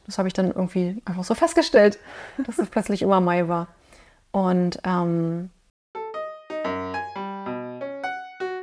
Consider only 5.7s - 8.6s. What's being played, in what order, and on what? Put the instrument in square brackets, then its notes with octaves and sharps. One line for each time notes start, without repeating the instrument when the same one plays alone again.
[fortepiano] A4
D#5
D#4
F#2
G#5
G3
B2
C#4
F#5
F#4